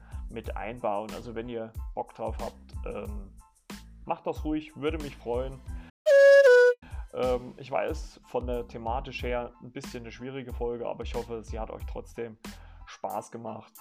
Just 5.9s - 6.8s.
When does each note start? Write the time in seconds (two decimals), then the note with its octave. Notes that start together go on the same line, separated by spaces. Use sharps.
6.06 D#5
6.11 C#5
6.43 C#5
6.47 B4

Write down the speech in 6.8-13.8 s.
Ähm, ich weiß von der thematisch her ein bisschen eine schwierige Folge, aber ich hoffe, sie hat euch trotzdem Spaß gemacht.